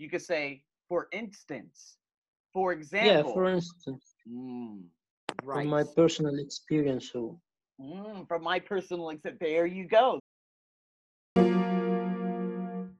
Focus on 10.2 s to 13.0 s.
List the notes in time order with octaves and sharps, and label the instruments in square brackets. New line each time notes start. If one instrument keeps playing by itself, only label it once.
[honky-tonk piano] F3 A#3 [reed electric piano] F#3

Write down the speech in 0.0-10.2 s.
You could say, for instance, for example. Yeah, for instance, Mm, from my personal experience. So, Mm, from my personal experience, there you go.